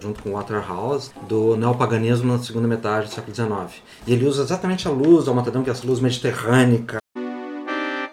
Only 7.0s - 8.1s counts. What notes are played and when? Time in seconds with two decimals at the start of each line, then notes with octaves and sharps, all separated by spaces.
7.15 B3 D4 F#4
7.66 C4 D4 D#4 G4 D6 C7